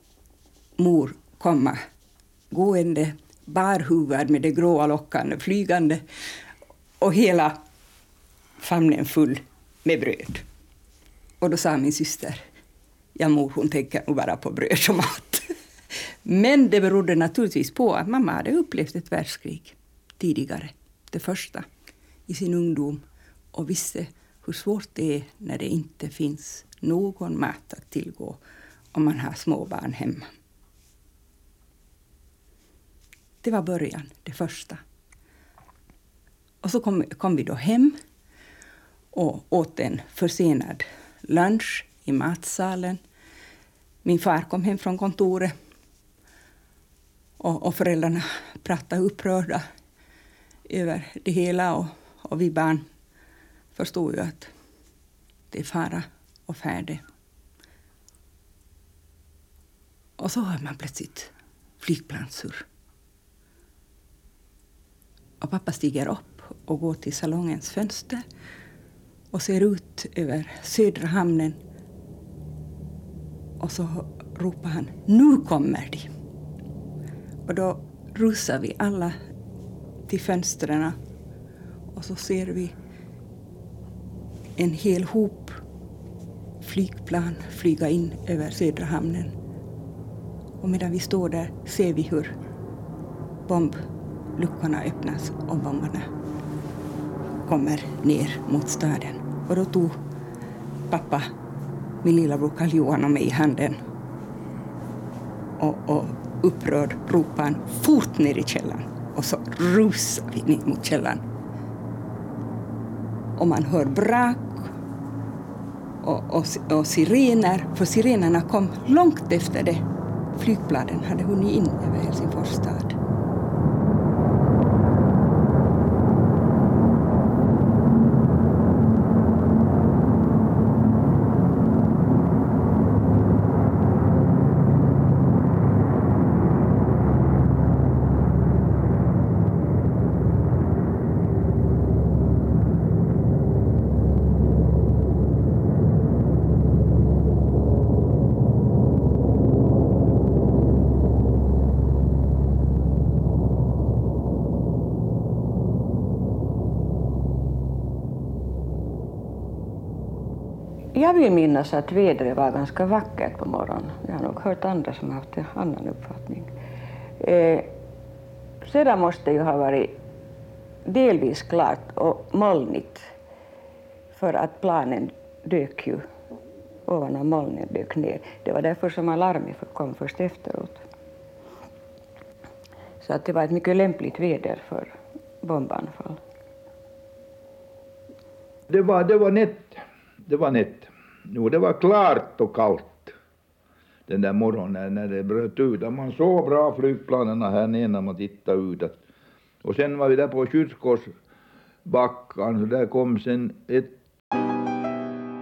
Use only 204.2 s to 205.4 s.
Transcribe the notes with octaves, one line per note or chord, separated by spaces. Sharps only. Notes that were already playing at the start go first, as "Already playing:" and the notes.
B2 G3 B3 D#4 G#5
G#5
G5
E5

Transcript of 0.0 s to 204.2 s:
mor komma gående barhuvad med det gråa lockarna flygande och hela famnen full med bröd. Och då sa min syster, ja mor hon tänker nog bara på bröd och mat. Men det berodde naturligtvis på att mamma hade upplevt ett världskrig tidigare, det första, i sin ungdom och visste hur svårt det är när det inte finns någon mat att tillgå om man har småbarn hemma. Det var början, det första. Och så kom, kom vi då hem och åt en försenad lunch i matsalen. Min far kom hem från kontoret och, och föräldrarna pratade upprörda över det hela och, och vi barn förstod ju att det är fara och färde. Och så hör man plötsligt flygplanssurr. Och pappa stiger upp och går till salongens fönster och ser ut över södra hamnen. Och så ropar han Nu kommer de! Och då rusar vi alla till fönstren och så ser vi en hel hop flygplan flyga in över södra hamnen. Och medan vi står där ser vi hur bombluckorna öppnas och bomberna kommer ner mot staden. Och då tog pappa min lillebror Karl-Johan och mig i handen och, och upprörd ropade han fort ner i källaren. Och så rusade vi ner mot källaren. Och man hör brak och, och, och sirener, för sirenerna kom långt efter det flygplanen hade hunnit in över Helsingfors stad. Jag vill minnas att vädret var ganska vackert på morgonen. Jag har nog hört andra som haft en annan uppfattning. Eh, sedan måste det ju ha varit delvis klart och molnigt för att planen dök ju ovanför molnen dök ner. Det var därför som alarmet kom först efteråt. Så att det var ett mycket lämpligt väder för bombanfall. Det var, det var nätt. Det var nätt. Jo, det var klart och kallt den där morgonen när det bröt ut. Man såg bra flygplanen här nere när man tittade ut. Och sen var vi där på Kyrkosbackan, så där kom sen ett,